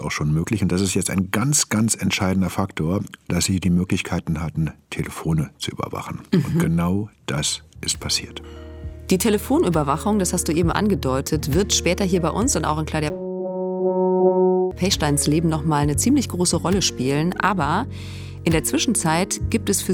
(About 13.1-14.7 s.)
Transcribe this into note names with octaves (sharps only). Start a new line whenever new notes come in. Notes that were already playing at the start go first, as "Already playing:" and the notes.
Already playing: F#3
F#3
F#3
F#3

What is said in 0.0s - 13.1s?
auch schon möglich, und das ist jetzt ein ganz, ganz entscheidender Faktor, dass sie die Möglichkeiten hatten, Telefone zu überwachen. Mhm. Und genau das ist passiert. Die Telefonüberwachung, das hast du eben angedeutet, wird später hier bei uns und auch in Claudia